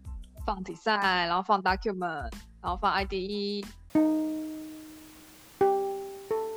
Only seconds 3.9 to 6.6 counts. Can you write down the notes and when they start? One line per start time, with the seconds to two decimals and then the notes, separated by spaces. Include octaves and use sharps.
3.95 D#4
5.61 G4
6.31 A4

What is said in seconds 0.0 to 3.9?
放 design，然后放 document，然后放 IDE，